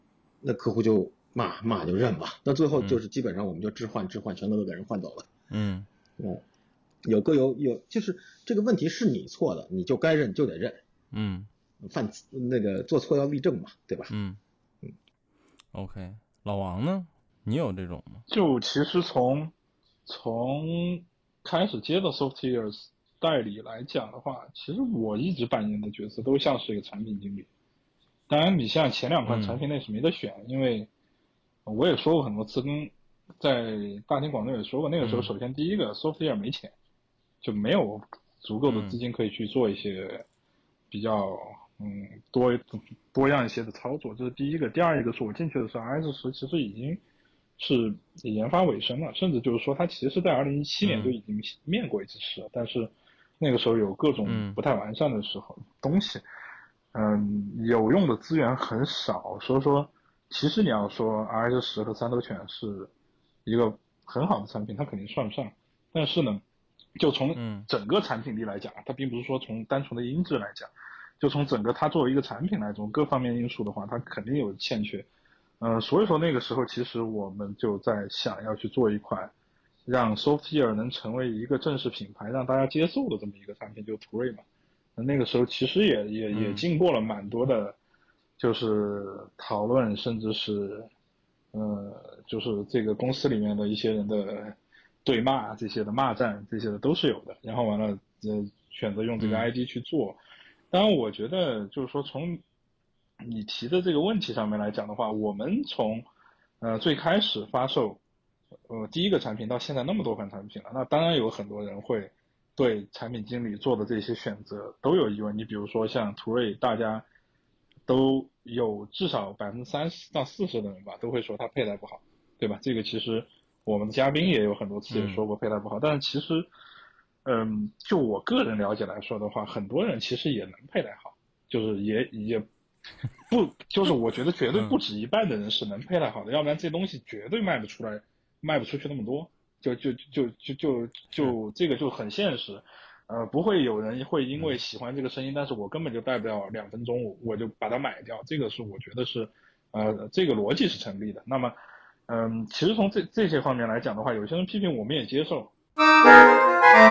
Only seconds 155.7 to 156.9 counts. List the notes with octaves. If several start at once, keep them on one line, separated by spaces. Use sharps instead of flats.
D#4 D6 E6
B3 D#4 G#4 A#4
C5
F4
B4 G#5 C6
A3 C5 A#5 D6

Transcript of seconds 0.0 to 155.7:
那客户就骂骂就认吧，那最后就是基本上我们就置换置换，全都都给人换走了。嗯嗯，有各有有，就是这个问题是你错的，你就该认就得认，嗯犯那个做错要立正嘛，对吧？嗯嗯。OK，老王呢？你有这种吗？就其实从从 开始接到 Softeers 代理来讲的话，其实我一直扮演的角色都像是一个产品经理。当然，你像前两款嗯产品那是没得选，因为我也说过很多次，跟 在大庭广众也说过，那个时候嗯首先第一个 Softeer 没钱，就没有足够的资金可以去做一些比较嗯多多样一些的操作，这是第一个。第二一个是我进去的时候，S 十其实已经 是研发尾声了，甚至就是说它其实在二零一七年嗯。就已经面过一次试了，但是那个时候有各种嗯。不太完善的时候东西，嗯，有用的资源很少，所以说 其实你要说 RS 十和三头犬是 一个很好的产品，它肯定算不上，但是呢，就从嗯。整个产品力来讲，它并不是说从单纯的音质来讲，就从整个它作为一个产品来说各方面因素的话，它肯定有欠缺。呃，所以说那个时候其实我们就在想要去做一款 让 Softeer 能成为一个正式品牌，让大家接受的这么一个产品，就途锐嘛。那那个时候其实也也也嗯经过了蛮多的，就是讨论，甚至是呃，就是这个公司里面的一些人的对骂这些的骂战这些的都是有的。然后完了，呃，选择用这个嗯 ID 去做。当然，我觉得就是说从你提的这个问题上面来讲的话，我们从呃最开始发售呃第一个产品到现在那么多款产品了，那当然有很多人会对产品经理做的这些选择都有疑问。你比如说像途锐，大家都有至少百分之三十到四十的人吧，都会说它佩戴不好，对吧？这个其实我们的嘉宾也有很多次也说过佩戴不好，但是其实，嗯，就我个人了解来说的话，很多人其实也能佩戴好，就是也也不，就是我觉得绝对不止一半的人是能佩戴好的，要不然这东西绝对卖不出来，卖不出去那么多，就就就就就就这个就很现实。呃，不会有人会因为喜欢这个声音，但是我根本就戴不了两分钟，我我就把它买掉。这个是我觉得是，呃，这个逻辑是成立的。那么，嗯，其实从这这些方面来讲的话，有些人批评我们也接受，